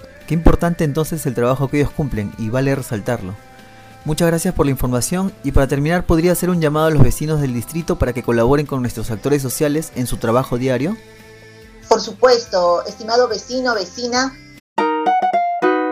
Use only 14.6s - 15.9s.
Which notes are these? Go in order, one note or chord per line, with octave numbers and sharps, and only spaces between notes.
D#4 A#4 A#5
F#5
F#5
F5
D#4 F#4 B4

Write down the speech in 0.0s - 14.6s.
Qué importante entonces el trabajo que ellos cumplen y vale resaltarlo. Muchas gracias por la información y para terminar podría hacer un llamado a los vecinos del distrito para que colaboren con nuestros actores sociales en su trabajo diario. Por supuesto, estimado vecino, vecina,